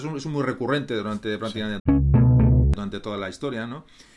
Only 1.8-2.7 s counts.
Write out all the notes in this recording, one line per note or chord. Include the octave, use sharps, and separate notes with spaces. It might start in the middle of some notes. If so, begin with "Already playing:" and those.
C#2 C#4
B2 A3
C#2 A3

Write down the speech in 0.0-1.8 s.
es, un, es un muy recurrente durante, prácticamente sí.